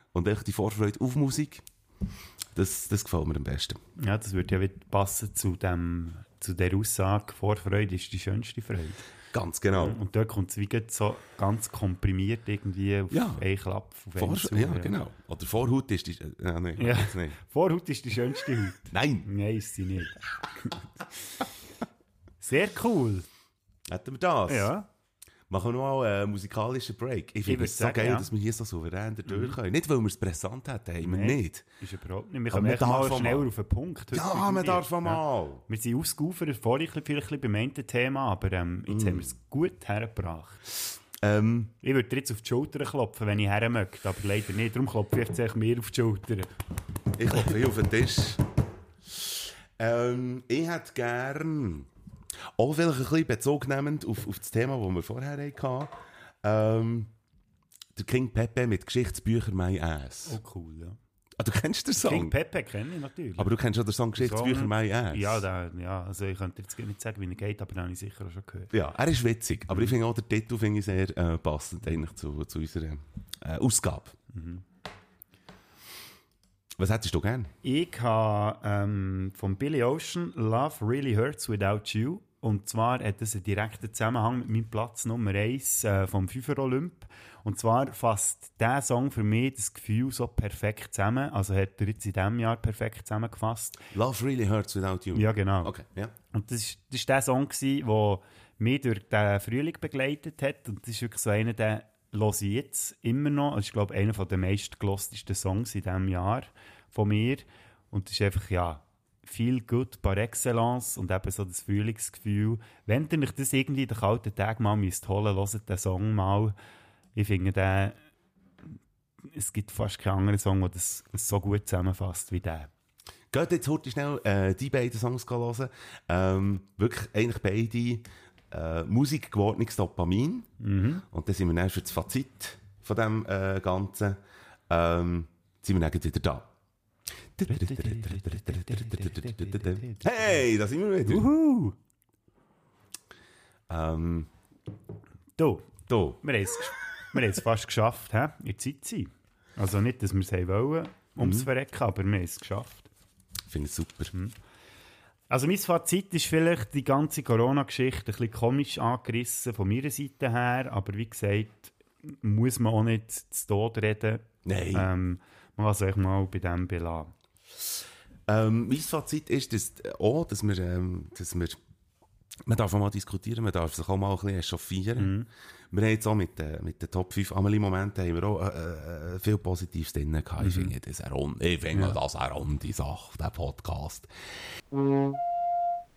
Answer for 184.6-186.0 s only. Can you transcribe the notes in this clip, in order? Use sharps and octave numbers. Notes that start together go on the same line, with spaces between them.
C#3
F5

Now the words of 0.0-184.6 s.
Und echt die Vorfreude auf Musik, Das, das gefällt mir am besten. Ja, das würde ja wieder passen zu dem, zu der Aussage, Vorfreude ist die schönste Freude. Ganz genau. Und dort kommt es so ganz komprimiert irgendwie auf Ja. einen Klapp. Auf Vor, zu, ja, genau. Oder Vorhaut ist die... Äh, nein, Ja. nicht. Vorhaut ist die schönste Haut. Nein! Nein, ist sie nicht. Sehr cool. Hätten wir das? Ja. Machen wir mal einen musikalischen Break. Ich finde es so geil, ja. dass wir hier so souverän durch können. Nicht, weil wir es brisant hätten, haben wir Nein. nicht. Ist überhaupt nicht. Wir kommen man echt mal schneller mal. auf den Punkt. Ja, man irgendwie. darf auch mal. Wir sind ausgeufert, vorhin vielleicht beim einen Thema, aber ähm, Mm. jetzt haben wir es gut hergebracht. Ähm, Ich würde dir jetzt auf die Schulter klopfen, wenn ich her möchte, aber leider nicht. Darum klopfe ich jetzt mehr auf die Schulter. ich klopfe hier auf den Tisch. Ähm, ich hätte gern, auch vielleicht ein bisschen Bezug nehmend auf, auf das Thema, das wir vorher hatten, ähm, der King Pepe mit Geschichtsbücher My Ass. Oh cool, ja. Ah, du kennst den Song? King Pepe kenne ich natürlich. Aber du kennst schon den Song Geschichtsbücher Song- My Ass? Ja, da, ja, also ich könnte jetzt nicht sagen, wie er geht, aber den habe ich sicher auch schon gehört. Ja, er ist witzig, aber ich finde auch den Titel finde ich sehr äh, passend eigentlich zu, zu unserer äh, Ausgabe. Was hättest du gern? Ich habe ähm, von Billy Ocean Love Really Hurts Without You. Und zwar hat das einen direkten Zusammenhang mit meinem Platz Nummer 1 äh, vom FIFA Olymp. Und zwar fasst der Song für mich das Gefühl so perfekt zusammen. Also hat er jetzt in diesem Jahr perfekt zusammengefasst. Love Really Hurts Without You. Ja, genau. Okay, ja. Und das ist, das ist der Song gewesen, der mich durch den Frühling begleitet hat. Und das ist wirklich so einer, den höre ich jetzt immer noch. Das ist, glaube ich, einer der meistgelostesten Songs in diesem Jahr von mir. Und das ist einfach, ja, viel gut par excellence und eben so das Frühlingsgefühl. Wenn ihr euch das irgendwie den kalten Tag mal müsst holen, hört den Song mal. Ich finde den, es gibt fast keinen anderen Song, der das so gut zusammenfasst wie der. Geht jetzt heute schnell äh, die beiden Songs hören. Ähm, wirklich eigentlich beide äh, Musik gewordenes Dopamin. Und dann sind wir dann für das Fazit von dem äh, Ganzen ähm, sind wir dann wieder da. Hey, da sind wir wieder. Uhu! Ähm, Du, da. Wir haben es, wir haben es fast geschafft, hä? in der Zeit sein. Also nicht, dass wir es wollen, ums Verrecken, aber wir haben es geschafft. Finde ich super. Also mein Fazit ist vielleicht die ganze Corona-Geschichte ein bisschen komisch angerissen von meiner Seite her, aber wie gesagt, muss man auch nicht zu Tod reden. Nein. Ähm, man kann es euch mal bei dem belassen. Ähm, mein Fazit ist dass, äh, auch, dass wir, ähm, dass wir, man darf auch mal diskutieren, man darf sich auch mal ein bisschen echauffieren. Wir haben jetzt auch mit, äh, mit den Top 5 Amelie-Momenten haben wir auch, äh, äh, viel Positives drin gehabt. Ich finde das eine runde, ich finde das eine runde Sache, der Podcast.